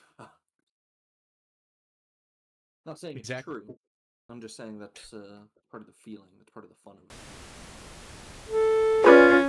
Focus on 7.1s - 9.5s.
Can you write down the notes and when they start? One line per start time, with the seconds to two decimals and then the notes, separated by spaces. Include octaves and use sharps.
8.49 A4
9.04 C#4 F4 G#4 B4 D5